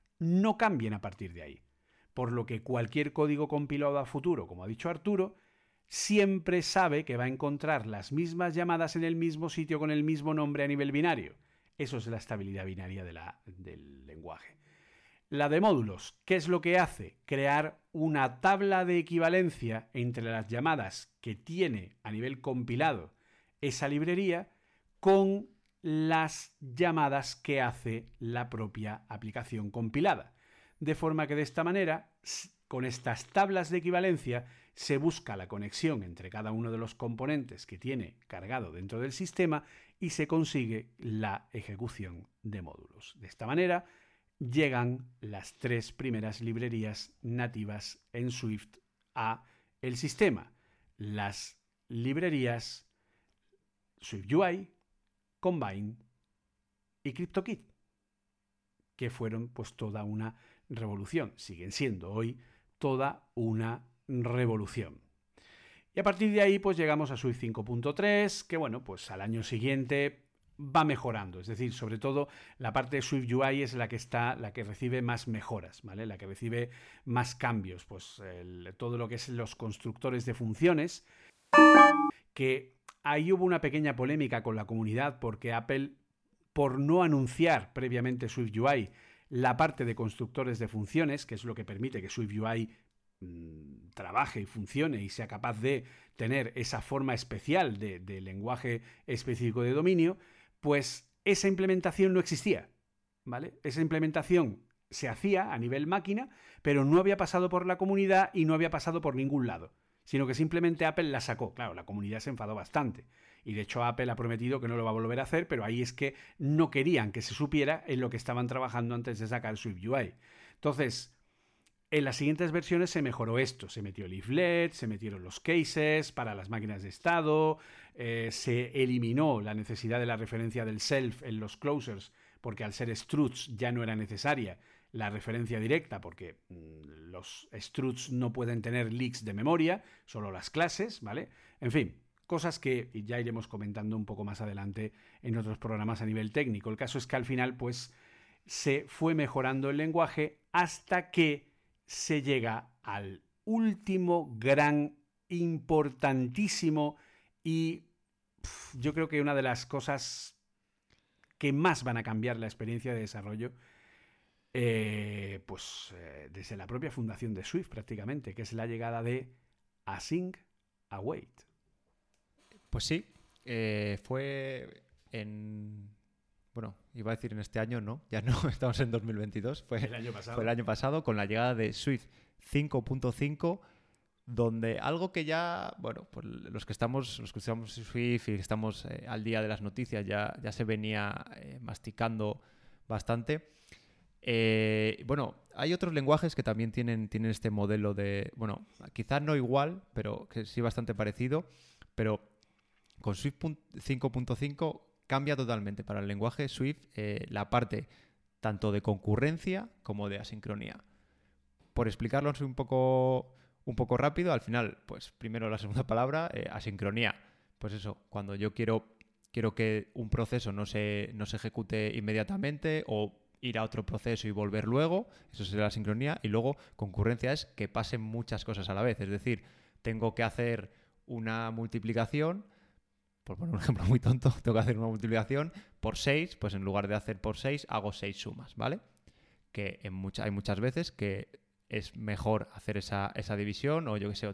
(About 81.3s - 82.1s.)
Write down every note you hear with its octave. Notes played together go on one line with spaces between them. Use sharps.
D#4 D5 A#5
D4 G#5 D6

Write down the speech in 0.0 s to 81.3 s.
no cambien a partir de ahí. Por lo que cualquier código compilado a futuro, como ha dicho Arturo, siempre sabe que va a encontrar las mismas llamadas en el mismo sitio con el mismo nombre a nivel binario. Eso es la estabilidad binaria del lenguaje. La de módulos, ¿qué es lo que hace? Crear una tabla de equivalencia entre las llamadas que tiene a nivel compilado esa librería con las llamadas que hace la propia aplicación compilada. De forma que de esta manera, con estas tablas de equivalencia, se busca la conexión entre cada uno de los componentes que tiene cargado dentro del sistema y se consigue la ejecución de módulos. De esta manera, llegan las tres primeras librerías nativas en Swift a el sistema. Las librerías SwiftUI, Combine y CryptoKit, que fueron pues toda una revolución, siguen siendo hoy toda una revolución. Y a partir de ahí pues llegamos a Swift 5.3, que bueno, pues al año siguiente va mejorando, es decir, sobre todo la parte de Swift UI es la que está, la que recibe más mejoras, ¿vale? La que recibe más cambios, pues todo lo que es los constructores de funciones,